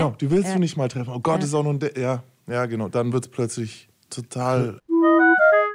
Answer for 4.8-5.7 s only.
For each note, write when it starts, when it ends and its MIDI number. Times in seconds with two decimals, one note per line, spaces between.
4.90 5.33 64
5.03 5.14 75
5.19 5.34 78
5.39 5.60 75
5.39 5.52 77
5.52 5.67 68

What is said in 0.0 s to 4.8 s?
Genau, die willst ja. du nicht mal treffen. Oh Gott, das ist auch noch ein Date. Ja, ja, genau. Dann wird es plötzlich total.